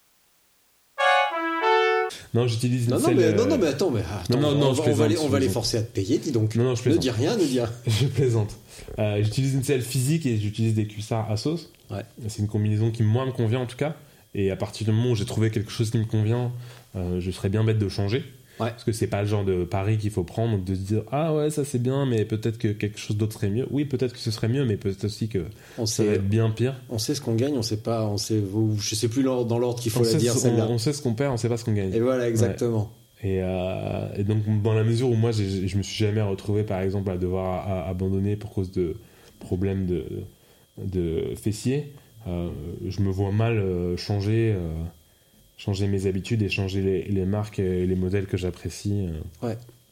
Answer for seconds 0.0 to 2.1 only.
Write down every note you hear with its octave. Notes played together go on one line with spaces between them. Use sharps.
C#5 D5 F5 F#5 G#5
E4
F#4 A4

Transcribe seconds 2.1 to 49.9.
Non, j'utilise une Non, non, selle, mais, non, euh, non, mais attends, mais attends, non, non, on, je va, on va plaisante, les, on je va les plaisante. forcer à te payer, dis donc. Non, non, je ne dis rien, ne dis rien. je plaisante. Euh, j'utilise une selle physique et j'utilise des cuissards à sauce. Ouais. C'est une combinaison qui, moi, me convient en tout cas. Et à partir du moment où j'ai trouvé quelque chose qui me convient, euh, je serais bien bête de changer. Ouais. Parce que c'est pas le genre de pari qu'il faut prendre, de se dire ah ouais ça c'est bien, mais peut-être que quelque chose d'autre serait mieux. Oui, peut-être que ce serait mieux, mais peut-être aussi que On ça va sait, être bien pire. on sait ce qu'on gagne, on sait pas, on sait, je sais plus dans l'ordre qu'il faut On la dire ce- on, on sait ce qu'on perd, on sait pas ce qu'on gagne. Et voilà, exactement. Et, euh, et donc, dans la mesure où moi, je me suis jamais retrouvé, par exemple, à devoir abandonner pour cause de problèmes de, de fessiers, euh, je me vois mal euh, changer, euh, changer mes habitudes et changer les, les marques et les modèles que j'apprécie euh, Ouais.